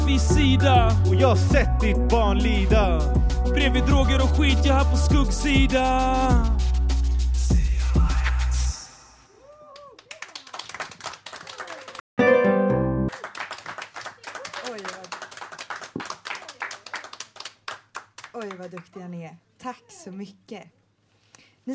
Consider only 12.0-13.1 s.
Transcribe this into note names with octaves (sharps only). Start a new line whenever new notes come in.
B3 D5
C5
D5
G3
C2